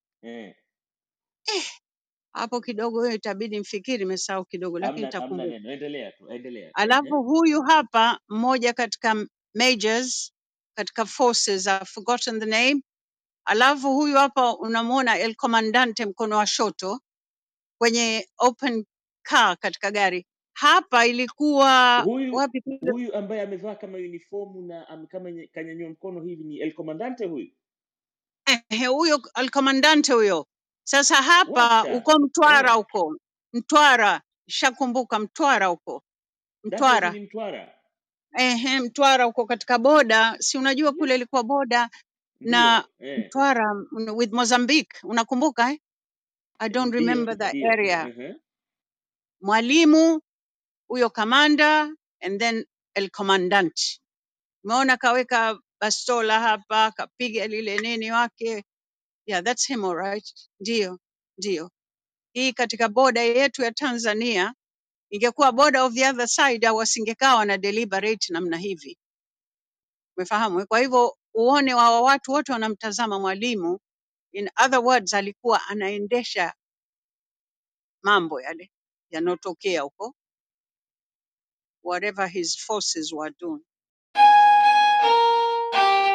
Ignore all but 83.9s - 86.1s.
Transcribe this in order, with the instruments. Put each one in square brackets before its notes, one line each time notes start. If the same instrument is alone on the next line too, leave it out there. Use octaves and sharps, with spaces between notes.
[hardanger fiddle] G#5
G#5
A#4
G4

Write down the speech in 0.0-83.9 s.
eh. hapo kidogo, hiyo itabidi mfikiri, nimesahau kidogo, lakini amna amna nitakumbuka. neno endelea tu endelea tu Alafu Ehe. huyu hapa mmoja katika majors katika forces, I've forgotten the name. Alafu huyu hapa unamwona el comandante mkono wa shoto kwenye open car katika gari. Hapa ilikuwa huyu wapi huyu ambaye amevaa kama uniformu na am, kama nye- kanyanyua mkono hivi ni el comandante huyu Ehe, huyo el comandante huyo. Sasa hapa wacha uko Mtwara eh. huko, Mtwara, shakumbuka Mtwara huko, that was Mtwara. in Mtwara Ehe, Mtwara uko katika boda, si unajua kule ilikuwa boda na ndio eh. Mtwara mm, with Mozambique, unakumbuka eh? I don't ndio remember the ndio area. uh-huh. Mwalimu huyo kamanda and then el commandant. Umeona kaweka bastola hapa, kapiga lile nini wake. Yeah, that's him all right. Ndio, ndio. Hii katika boda yetu ya Tanzania, ingekuwa boda of the other side, au wasingekaa wana deliberate namna hivi. Umefahamu? Kwa hivyo uone wa watu wote wanamtazama mwalimu, in other words, alikuwa anaendesha mambo yale yanotokea huko, whatever his forces were doing.